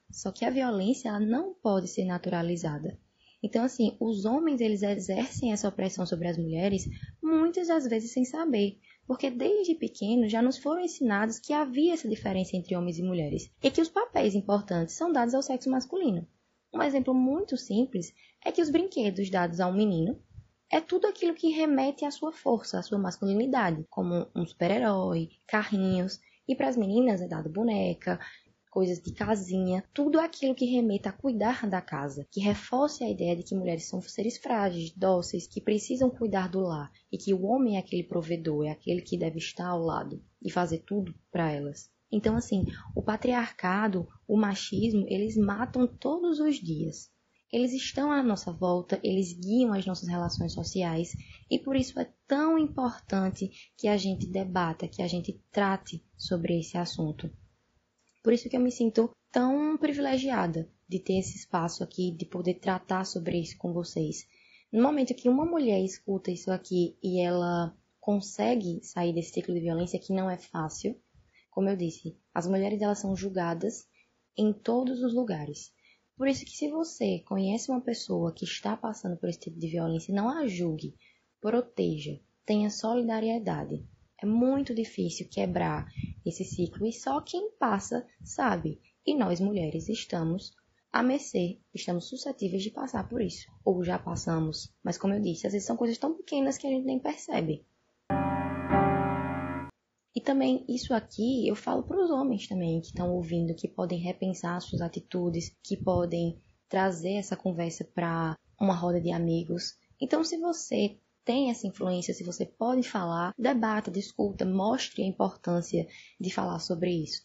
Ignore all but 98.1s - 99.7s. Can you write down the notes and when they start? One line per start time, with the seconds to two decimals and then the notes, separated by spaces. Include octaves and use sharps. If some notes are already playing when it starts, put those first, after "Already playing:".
Already playing: F2 C#3 G3 C#4 G4
98.70 F2 C#3 G3 C#4 G4